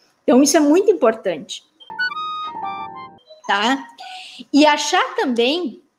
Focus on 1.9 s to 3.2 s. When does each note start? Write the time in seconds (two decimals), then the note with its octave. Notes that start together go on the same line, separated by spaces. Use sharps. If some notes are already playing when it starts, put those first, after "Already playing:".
Already playing: A5 A#5
1.99 F#6
2.10 D6
2.15 D#6
2.47 A#5
2.55 A5
2.63 G5 D6
2.78 A5
2.94 C6